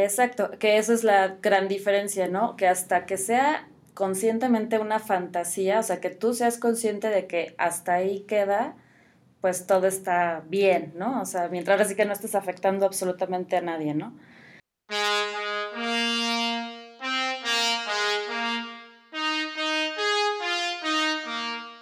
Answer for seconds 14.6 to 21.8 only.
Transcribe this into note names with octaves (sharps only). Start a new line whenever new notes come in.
G#3
G#3
A#3
C4
A#3
G#3
A#3
D#4
D#4
G#4
F4
D#4
A#3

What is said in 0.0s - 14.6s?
Exacto, que esa es la gran diferencia, ¿no? Que hasta que sea conscientemente una fantasía, o sea, que tú seas consciente de que hasta ahí queda, pues todo está bien, ¿no? O sea, mientras así que no estés afectando absolutamente a nadie, ¿no?